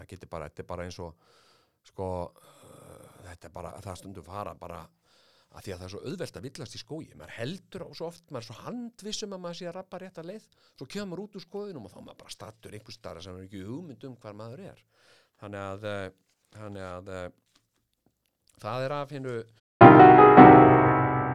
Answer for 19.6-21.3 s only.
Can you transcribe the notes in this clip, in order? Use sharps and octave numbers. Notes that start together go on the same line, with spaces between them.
C2 C3 D#3 F4
F#4
G#4
C2 C3 D#3 F#4